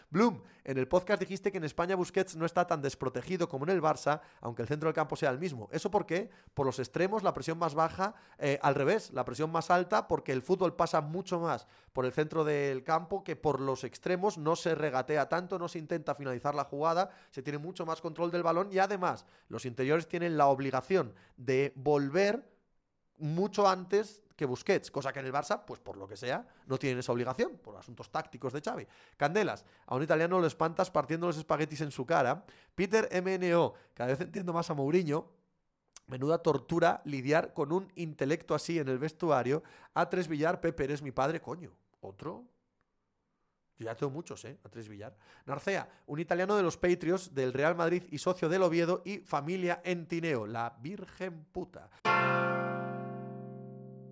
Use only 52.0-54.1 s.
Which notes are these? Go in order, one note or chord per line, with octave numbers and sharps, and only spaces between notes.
C3 G3 A3 F4 D5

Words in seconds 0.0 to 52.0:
Bloom, en el podcast dijiste que en España Busquets no está tan desprotegido como en el Barça, aunque el centro del campo sea el mismo. ¿Eso por qué? Por los extremos, la presión más baja, eh, al revés, la presión más alta, porque el fútbol pasa mucho más por el centro del campo que por los extremos, no se regatea tanto, no se intenta finalizar la jugada, se tiene mucho más control del balón y además los interiores tienen la obligación de volver mucho antes que Busquets, cosa que en el Barça, pues por lo que sea, no tienen esa obligación, por asuntos tácticos de Xavi. Candelas, a un italiano lo espantas partiendo los espaguetis en su cara. Peter MNO, cada vez entiendo más a Mourinho, Menuda tortura lidiar con un intelecto así en el vestuario. A Tres Villar, Pepe, eres mi padre, coño. ¿Otro? Yo ya tengo muchos, ¿eh? A Tres Villar. Narcea, un italiano de los Patriots, del Real Madrid y socio del Oviedo y familia en Tineo, la virgen puta.